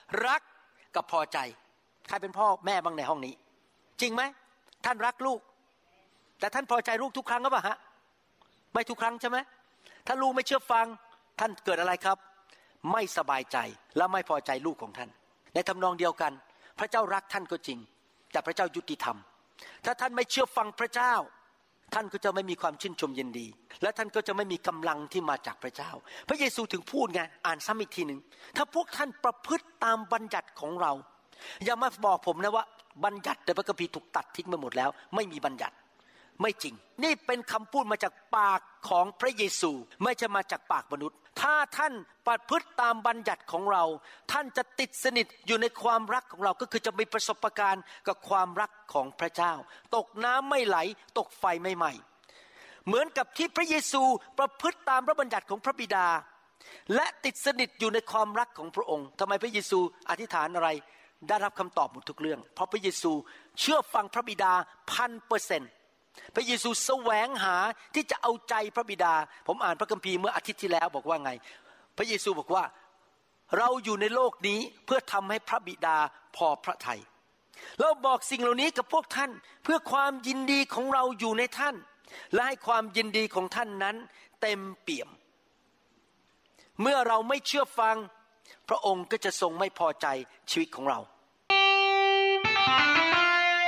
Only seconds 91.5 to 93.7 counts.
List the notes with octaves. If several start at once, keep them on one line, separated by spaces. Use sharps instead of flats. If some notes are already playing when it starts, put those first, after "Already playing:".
Already playing: G4
A4
G4
C4
D4
E4
F4